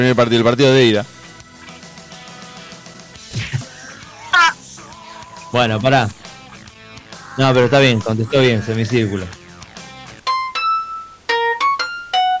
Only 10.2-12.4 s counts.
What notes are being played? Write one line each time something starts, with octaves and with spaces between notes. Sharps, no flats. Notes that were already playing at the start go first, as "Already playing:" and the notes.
C6
E6
A#4
C#6
F6
F#5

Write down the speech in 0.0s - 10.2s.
primer partido, el partido de ida. Bueno, pará. No, pero está bien, contestó bien, semicírculo.